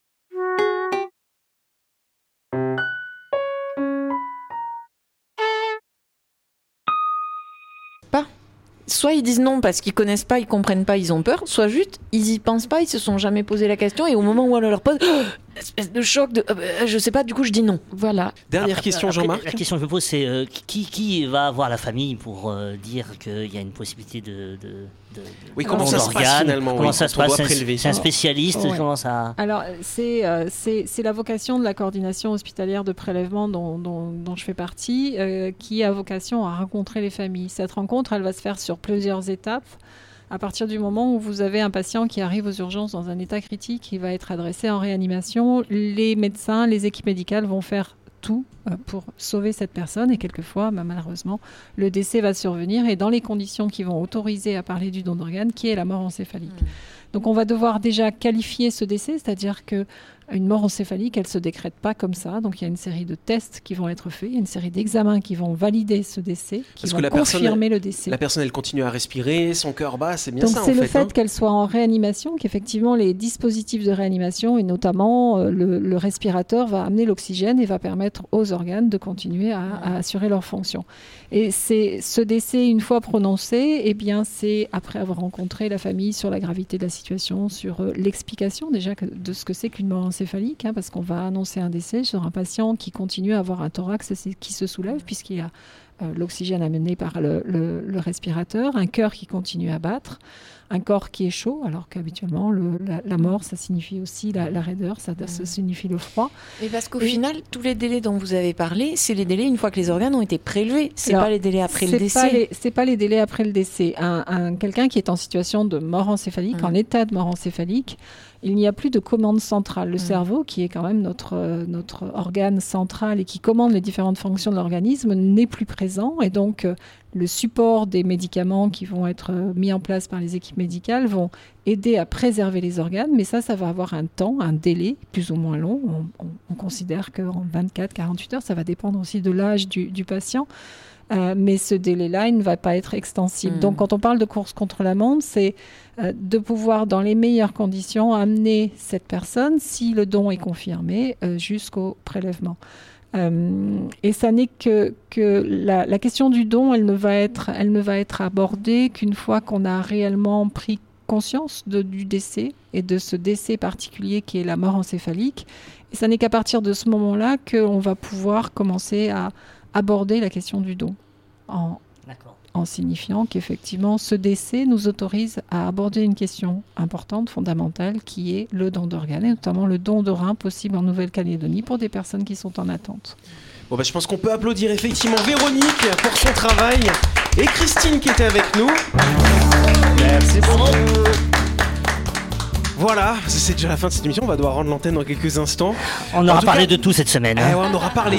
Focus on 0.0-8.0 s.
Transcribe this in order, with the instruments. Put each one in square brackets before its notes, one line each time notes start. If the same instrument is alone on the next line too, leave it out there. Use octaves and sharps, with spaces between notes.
[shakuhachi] F#4
[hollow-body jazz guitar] G#4
G4
[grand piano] C3
F#6
C#5
C#4
B5
A#5
[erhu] A4
[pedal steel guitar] D#6